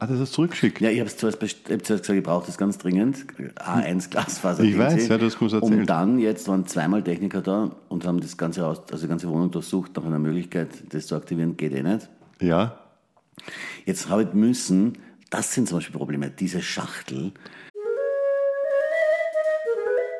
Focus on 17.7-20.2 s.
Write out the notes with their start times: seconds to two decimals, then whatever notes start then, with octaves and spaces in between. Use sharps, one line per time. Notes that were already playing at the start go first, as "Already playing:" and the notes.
17.76 G#4
17.86 A#4
17.97 C#5
18.64 D#5
18.71 C#5
18.81 D#5
18.91 E5
19.02 D#5
19.13 E5
19.34 D#5
19.45 D#5
19.66 A#4
19.76 G#4
19.87 B4
19.98 E5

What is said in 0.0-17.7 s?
Ah, das hast du zurückgeschickt? Ja, ich habe zuerst, hab zuerst gesagt, ich brauche das ganz dringend. A1 Glasfaser. Ich weiß, ja, das muss erzählt. Und dann, jetzt waren zweimal Techniker da und haben das ganze Haus, also die ganze Wohnung durchsucht nach einer Möglichkeit, das zu aktivieren. Geht eh nicht. Ja. Jetzt habe ich müssen, das sind zum Beispiel Probleme, diese Schachtel